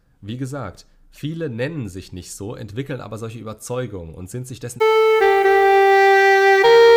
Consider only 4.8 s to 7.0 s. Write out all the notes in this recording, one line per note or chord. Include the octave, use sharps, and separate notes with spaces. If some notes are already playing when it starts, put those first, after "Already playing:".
Already playing: A4
G4
G4
A#4